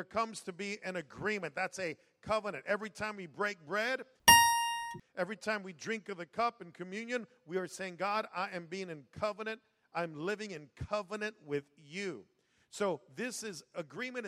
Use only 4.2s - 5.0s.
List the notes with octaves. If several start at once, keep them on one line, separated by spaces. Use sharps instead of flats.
A#5